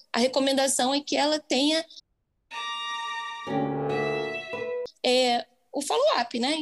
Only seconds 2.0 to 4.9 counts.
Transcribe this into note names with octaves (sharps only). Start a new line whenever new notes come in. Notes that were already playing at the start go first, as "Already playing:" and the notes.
A#5 D6
D2 A#2 C#4 G4
F#4 E5
B4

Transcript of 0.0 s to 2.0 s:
a recomendação é que ela tenha